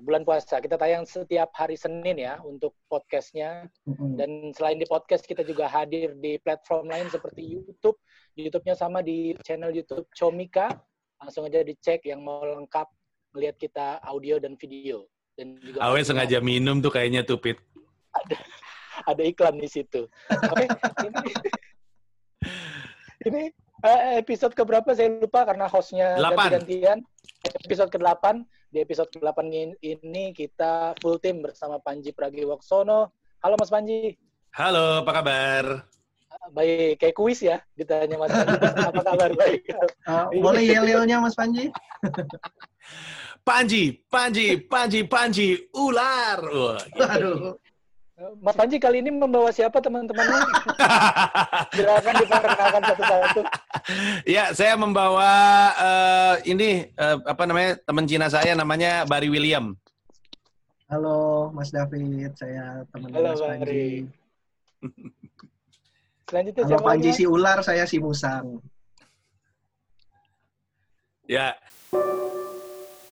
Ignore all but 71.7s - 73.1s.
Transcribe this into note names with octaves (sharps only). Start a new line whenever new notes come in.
F#4 D5